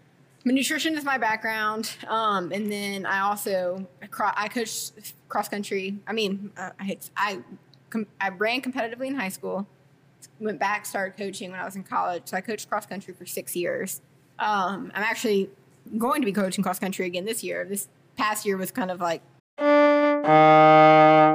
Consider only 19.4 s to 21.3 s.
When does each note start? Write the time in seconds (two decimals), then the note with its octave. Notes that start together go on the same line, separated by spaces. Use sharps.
19.61 D4
20.26 D#3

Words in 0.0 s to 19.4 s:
My nutrition is my background, um, and then I also I coach cross country. I mean, uh, I I I ran competitively in high school. Went back, started coaching when I was in college. So I coached cross country for six years. Um, I'm actually going to be coaching cross country again this year. This past year was kind of like